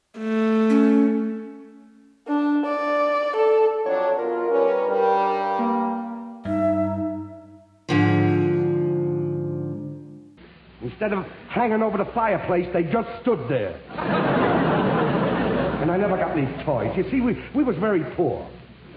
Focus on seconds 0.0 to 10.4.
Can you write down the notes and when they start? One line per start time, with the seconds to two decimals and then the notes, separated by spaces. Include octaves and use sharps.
0.19 A3
0.70 C#4
2.27 D4
2.66 D5
3.36 A4
3.86 F2 F#3 D4 C#5
4.18 B2 F4 A#4
4.49 G3 C#4 B4
4.87 G2 G3
5.59 A#3
6.45 G2 D#4 E5
7.89 G#2 D3 F3